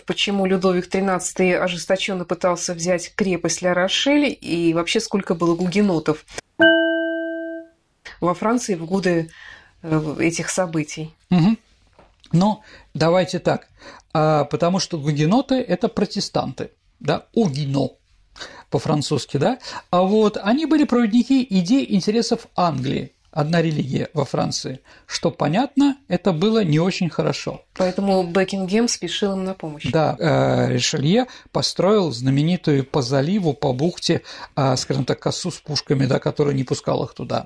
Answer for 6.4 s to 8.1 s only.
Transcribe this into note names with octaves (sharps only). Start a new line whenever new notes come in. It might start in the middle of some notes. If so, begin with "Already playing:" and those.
E4 E5 G6 F#7